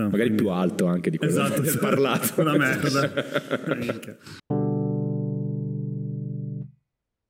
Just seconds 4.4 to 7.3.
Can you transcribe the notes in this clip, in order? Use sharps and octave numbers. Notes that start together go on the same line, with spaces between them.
B2 D3 G3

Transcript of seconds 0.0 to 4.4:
Magari quindi- più alto anche di quello Esatto, che hai parlato. Una merda. Che